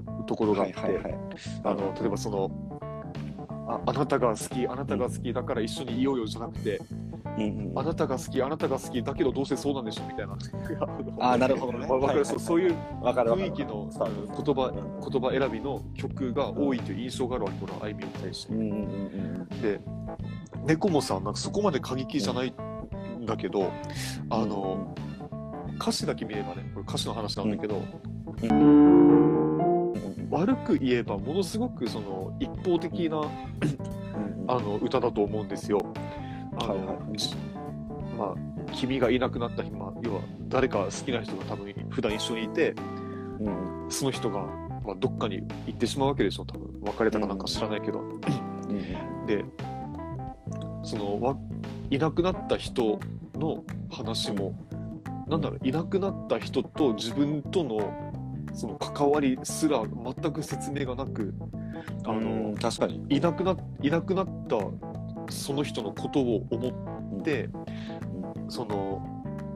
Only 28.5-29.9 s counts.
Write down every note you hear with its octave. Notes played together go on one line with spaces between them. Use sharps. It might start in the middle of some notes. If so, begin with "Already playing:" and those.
Already playing: D2 F#5
D3
F3
D#2
D#2
F3 F5